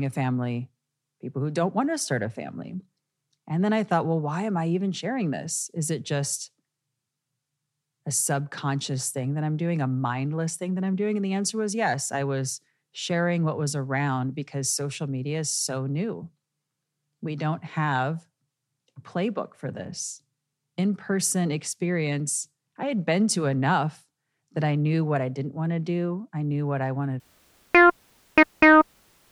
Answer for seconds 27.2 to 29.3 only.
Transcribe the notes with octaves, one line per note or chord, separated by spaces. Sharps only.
F4
D#4
D#4